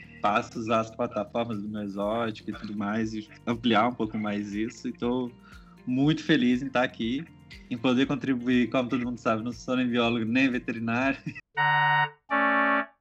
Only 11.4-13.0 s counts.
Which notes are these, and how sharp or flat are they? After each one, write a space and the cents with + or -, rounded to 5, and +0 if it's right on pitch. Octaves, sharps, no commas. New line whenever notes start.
D3 +0 F#5 +15 A#5 +0
A3 +0 C#4 +0 D5 +0